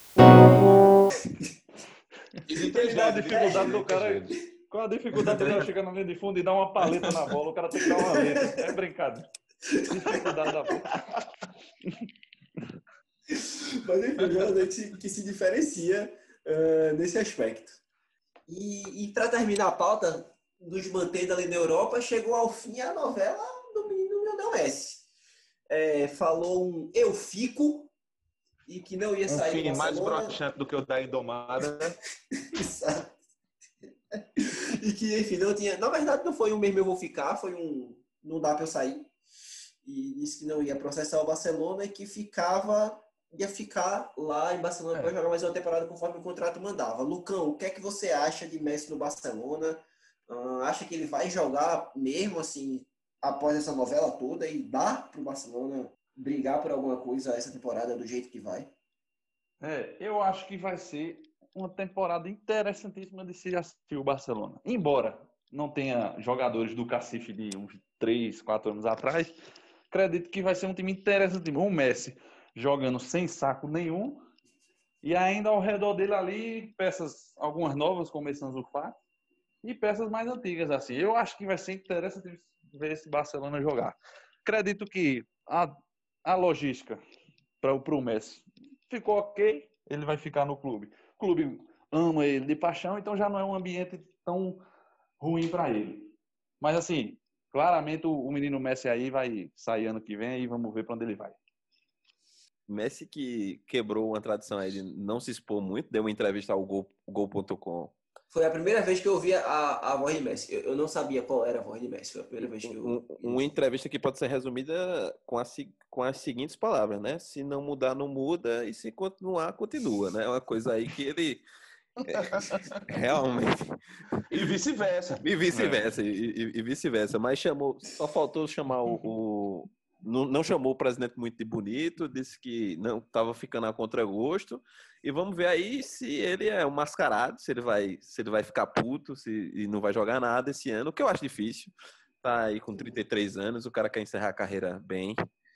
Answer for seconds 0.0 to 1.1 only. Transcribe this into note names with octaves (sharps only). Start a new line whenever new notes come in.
B2 F#3 G#3 C4 D#4 F#4
G3